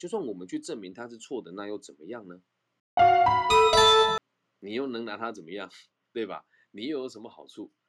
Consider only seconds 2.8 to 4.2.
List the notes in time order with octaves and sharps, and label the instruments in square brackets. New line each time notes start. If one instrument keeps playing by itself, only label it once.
[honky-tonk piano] F#4 F5 F#5
B5
[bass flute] A4 [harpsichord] D#6
[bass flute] A4 [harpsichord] E5 A5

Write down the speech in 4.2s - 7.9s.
你又能拿他怎么样，对吧？你又有什么好处？